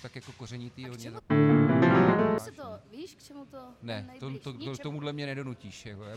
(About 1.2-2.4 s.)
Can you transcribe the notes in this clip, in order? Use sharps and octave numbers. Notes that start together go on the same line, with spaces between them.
A2 D3
A#2
C3 E3
F3
G3
F#3
G#3
A3